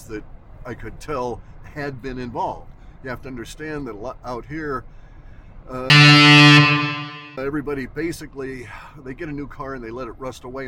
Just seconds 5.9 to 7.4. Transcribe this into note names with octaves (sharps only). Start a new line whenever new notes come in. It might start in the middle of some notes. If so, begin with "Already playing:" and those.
Already playing: D3